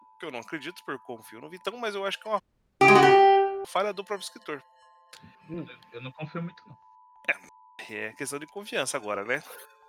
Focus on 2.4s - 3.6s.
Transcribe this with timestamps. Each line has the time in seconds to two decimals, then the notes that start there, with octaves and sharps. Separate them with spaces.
2.81 G4
2.88 G#3
2.95 F#4
3.03 G4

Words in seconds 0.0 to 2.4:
que eu não acredito, porque eu confio no Vitão, mas eu acho que é uma